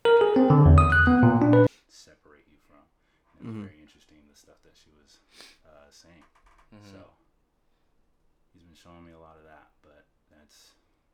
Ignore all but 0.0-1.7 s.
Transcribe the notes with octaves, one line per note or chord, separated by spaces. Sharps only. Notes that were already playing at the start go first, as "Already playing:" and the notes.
A#4
G#4
C4
D3
E2
D#6
F#6
B3
A#2
D4
B4